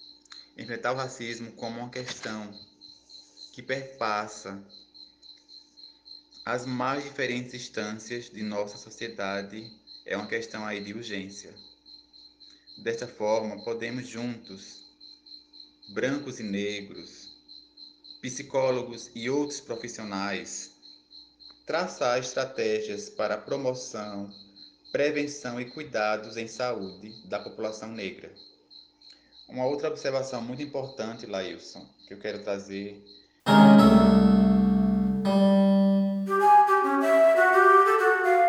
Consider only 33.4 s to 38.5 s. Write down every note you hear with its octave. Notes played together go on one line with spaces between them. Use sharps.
C3 D#3 G#3 C#4 A#4
C2 A3 E5
G3
G4
G#5
G4
C#4
E5
F#4
G4
A4
F#4
F5